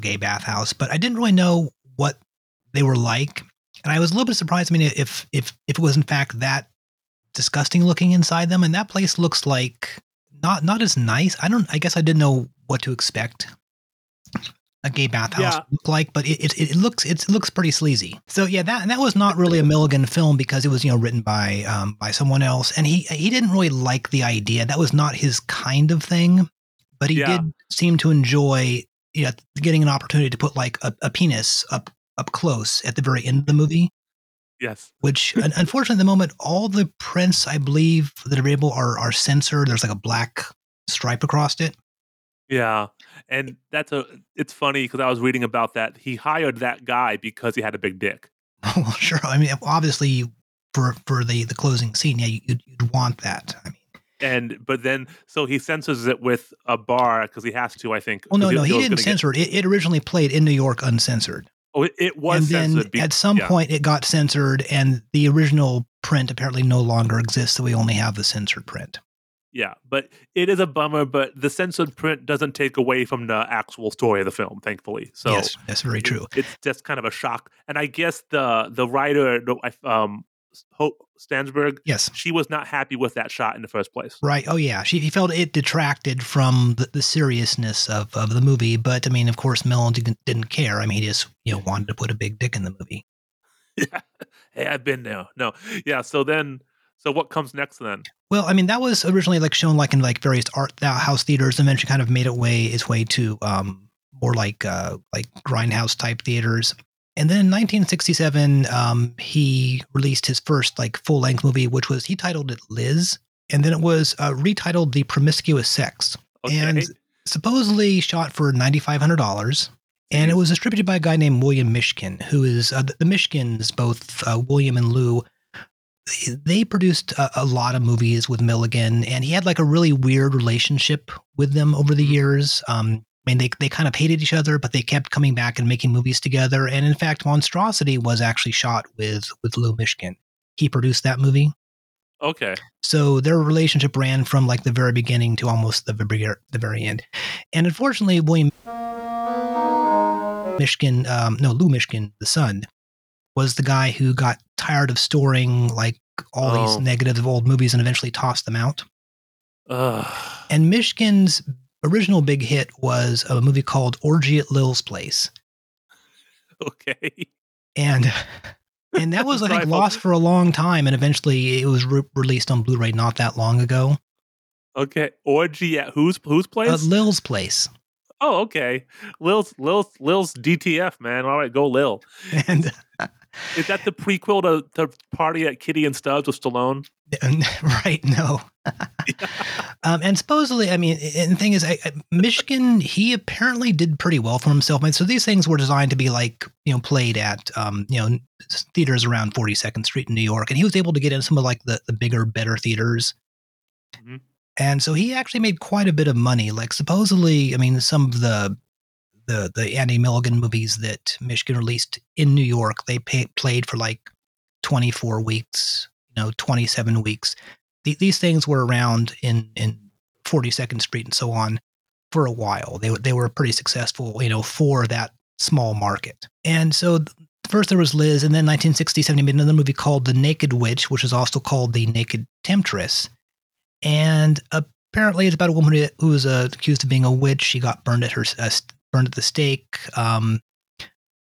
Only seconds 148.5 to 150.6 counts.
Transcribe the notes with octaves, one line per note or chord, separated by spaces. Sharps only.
A#3
A#3
B3
D#4
G#3
G#3
F#3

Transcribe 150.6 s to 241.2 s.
Mishkin, um, no Lou Mishkin, the son, was the guy who got tired of storing like all Oh. these negatives of old movies and eventually toss them out. Ugh. And Mishkin's original big hit was a movie called Orgy at Lil's Place, okay. and and that was I think lost for a long time, and eventually it was re- released on Blu-ray not that long ago. Okay. Orgy at whose whose place? Uh, Lil's Place, oh, okay. Lil's Lil's Lil's DTF man. All right, go Lil. and Is that the prequel to, the Party at Kitty and Stud's with Stallone? right no. Um, and supposedly i mean and the thing is I, I, Mishkin he apparently did pretty well for himself. Mean, so these things were designed to be like you know played at um, you know theaters around 42nd street in new york. And he was able to get in some of like the, the bigger better theaters. Mhm. and so he actually made quite a bit of money. Like supposedly i mean some of the the the andy milligan movies that Mishkin released in new york they pay, played for like 24 weeks you know 27 weeks Th- these things were around in in 42nd Street and so on for a while. They they were pretty successful, you know, for that small market. And so th- first there was Liz, and then 1967 he made another movie called The Naked Witch, which is also called The Naked Temptress. And apparently it's about a woman who, who was uh, accused of being a witch. She got burned at her uh, burned at the stake. Um,